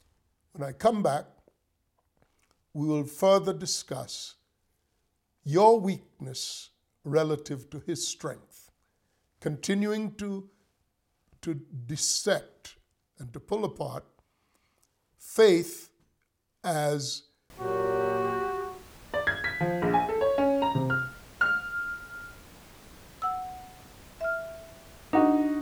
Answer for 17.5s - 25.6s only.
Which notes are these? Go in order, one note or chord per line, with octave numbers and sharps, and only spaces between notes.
A#2 F#3 F#4 G4
D5
G#6
B6
F3
A#1
G#5
A4
C#5
C#4
A#5
C3
F6
F6
F#5 E6
E5 F6
D4 D#4 F#4